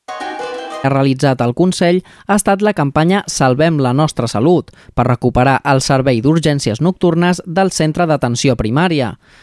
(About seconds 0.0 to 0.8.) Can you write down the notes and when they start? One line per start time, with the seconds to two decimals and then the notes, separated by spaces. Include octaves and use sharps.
0.08 C#5 D#5 F#5 C6
0.20 D#4 F#4 G4 G#5
0.39 B4 C5 D5
0.54 E4 G5
0.70 D5 D#5 C6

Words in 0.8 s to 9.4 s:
ha realitzat el Consell ha estat la campanya Salvem la nostra salut per recuperar el servei d'urgències nocturnes del centre d'atenció primària.